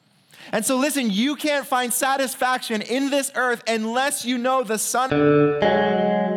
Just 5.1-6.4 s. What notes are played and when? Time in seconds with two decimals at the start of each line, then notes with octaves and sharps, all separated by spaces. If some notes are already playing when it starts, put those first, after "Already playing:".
5.12 D3
5.62 F#3 G#3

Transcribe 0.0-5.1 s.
And so, listen, you can't find satisfaction in this earth unless you know the Son